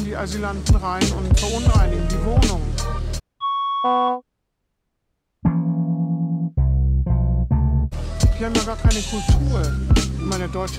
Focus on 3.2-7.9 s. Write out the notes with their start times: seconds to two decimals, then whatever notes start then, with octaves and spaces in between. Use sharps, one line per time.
3.41 C#6
3.84 B3
5.45 E3 F3 A#3 C#4
6.57 C2
7.06 B1 F3
7.51 C#2 C3 A3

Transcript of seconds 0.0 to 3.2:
die Asylanten rein und verunreinigen die Wohnungen.